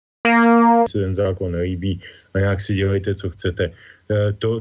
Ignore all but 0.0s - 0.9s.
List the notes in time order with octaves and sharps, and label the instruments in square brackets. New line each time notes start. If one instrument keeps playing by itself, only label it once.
[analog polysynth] A#3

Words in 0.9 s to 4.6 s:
se ten zákon nelíbí a nějak si dělejte, co chcete. To,